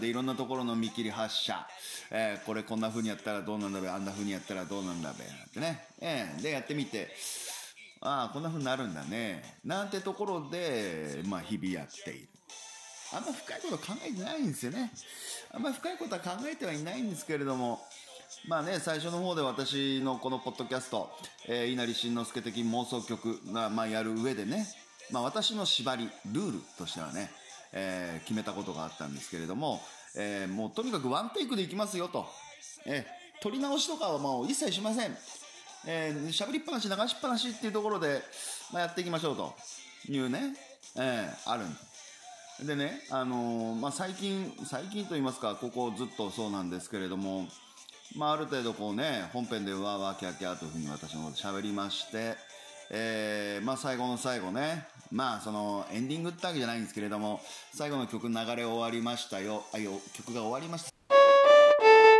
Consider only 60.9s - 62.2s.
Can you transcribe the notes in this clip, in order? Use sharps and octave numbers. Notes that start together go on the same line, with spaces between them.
C#5
D5
A4